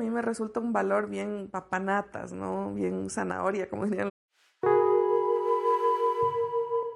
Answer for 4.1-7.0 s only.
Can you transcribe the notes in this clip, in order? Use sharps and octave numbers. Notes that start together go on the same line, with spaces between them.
F#4 G#4 A#4 B5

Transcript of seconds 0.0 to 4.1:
mí me resulta un valor bien papanatas, ¿no? Bien zanahoria, como dirían